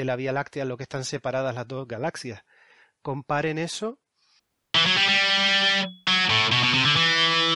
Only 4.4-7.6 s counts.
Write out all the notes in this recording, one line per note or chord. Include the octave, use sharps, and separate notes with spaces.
E3
F#3
G3
G3
F#3
A2
B2
B2
C3
D3
E3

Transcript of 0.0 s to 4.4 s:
la Vía Láctea lo que están separadas las dos galaxias. Comparen eso